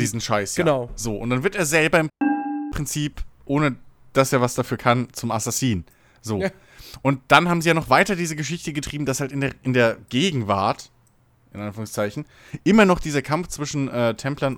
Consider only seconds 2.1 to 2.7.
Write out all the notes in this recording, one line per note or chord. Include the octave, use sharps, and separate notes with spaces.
D4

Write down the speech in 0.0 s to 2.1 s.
diesen Scheiß. Ja. Genau. So, und dann wird er selber im